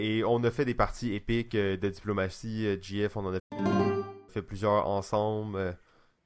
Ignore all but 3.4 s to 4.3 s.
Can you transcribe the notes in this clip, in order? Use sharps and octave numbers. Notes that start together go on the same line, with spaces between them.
D4
G3
F4
G3
G4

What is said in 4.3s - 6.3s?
fait plusieurs ensemble. Euh.